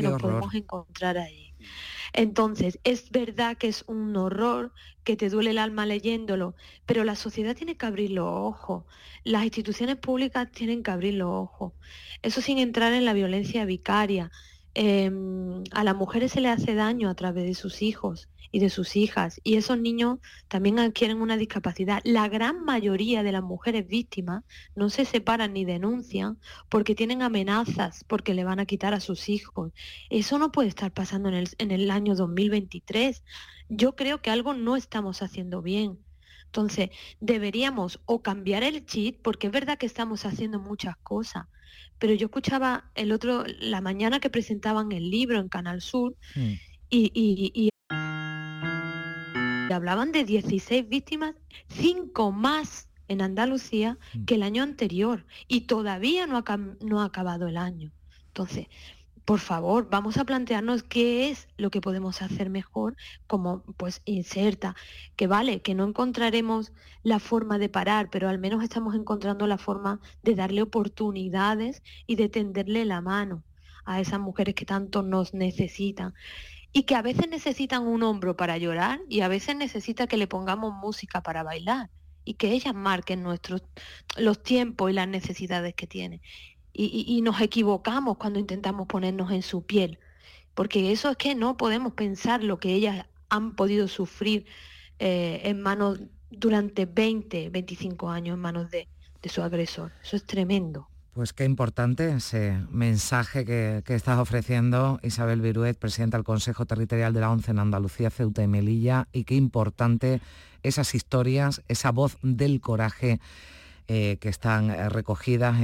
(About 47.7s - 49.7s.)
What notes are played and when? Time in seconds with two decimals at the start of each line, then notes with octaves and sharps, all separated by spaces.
47.90 D#3 F6 G#6 C7 F7
48.61 E3 F6 G#6 C7 F7
49.35 B2 E6 A6 C#7 F#7